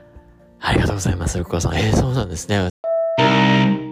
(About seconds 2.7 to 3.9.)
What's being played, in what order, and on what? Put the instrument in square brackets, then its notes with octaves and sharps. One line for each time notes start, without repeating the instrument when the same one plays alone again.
[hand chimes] E5
[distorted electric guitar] C2 [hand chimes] D#4 G4 A#4 [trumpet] A#5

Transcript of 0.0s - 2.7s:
ありがとうございます、ルコさん。えー、そうなんですね。